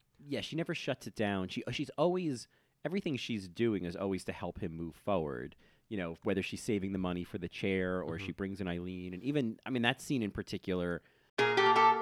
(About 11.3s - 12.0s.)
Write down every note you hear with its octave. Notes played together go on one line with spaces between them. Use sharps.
A#2 G#4 A#4
G4 A4
A#3
G4 A4